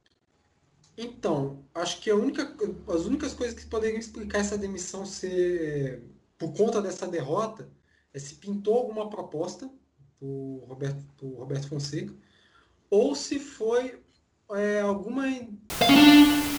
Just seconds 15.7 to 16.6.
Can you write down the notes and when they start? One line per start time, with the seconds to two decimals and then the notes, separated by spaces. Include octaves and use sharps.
15.82 F5
15.89 C#4
15.96 D4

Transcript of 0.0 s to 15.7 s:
Então, acho que única, as únicas coisas que poderiam explicar essa demissão ser por conta dessa derrota, é se pintou alguma proposta do Roberto, do Roberto Fonseca, ou se foi é, alguma.